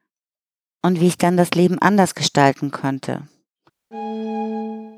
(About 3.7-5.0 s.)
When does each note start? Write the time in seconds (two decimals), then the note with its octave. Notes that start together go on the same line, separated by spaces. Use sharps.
3.93 A3 G#5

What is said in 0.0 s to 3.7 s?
und wie ich dann das Leben anders gestalten könnte.